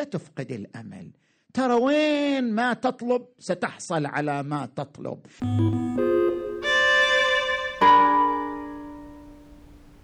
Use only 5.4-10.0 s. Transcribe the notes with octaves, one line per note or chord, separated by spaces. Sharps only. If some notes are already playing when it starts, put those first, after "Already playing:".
G#2 B3
G#2 E4
B3
F4 G#4 C5
C5 D5
D4 G#4 A#4 B5